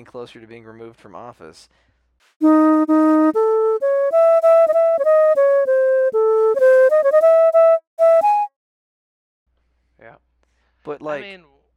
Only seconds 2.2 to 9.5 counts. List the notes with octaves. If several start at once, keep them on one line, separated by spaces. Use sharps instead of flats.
D#4
D#4
A4
C#5
E5
E5
D#5
E5
C#5
D#5
C#5
C5
A4
C#5
C5
D#5
C#5
D#5
E5
E5
E5
G#5